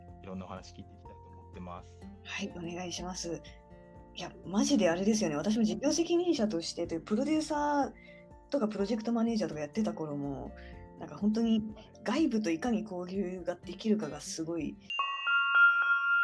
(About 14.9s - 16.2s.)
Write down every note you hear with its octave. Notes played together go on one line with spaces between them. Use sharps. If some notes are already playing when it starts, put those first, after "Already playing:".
Already playing: F7
C#6
F6
F6
F6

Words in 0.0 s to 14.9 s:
い、ろんなお話聞いていきたいと思ってますはい、お願いします。いや、マジであれですよね。私も事業責任者としてというプロデューサーとかプロジェクトマネージャーとかやってた頃も、なんか本当に外部といかに交流ができるかがすごい